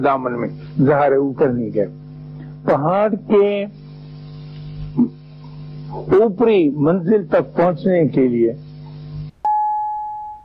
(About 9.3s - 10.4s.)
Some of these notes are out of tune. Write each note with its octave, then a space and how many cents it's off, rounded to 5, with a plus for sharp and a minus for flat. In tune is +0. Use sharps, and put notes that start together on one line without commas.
G#5 +35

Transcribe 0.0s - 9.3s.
دامن میں زہر اوپر نہیں گئے پہاڑ کے اوپری منزل تک پہنچنے کے لیے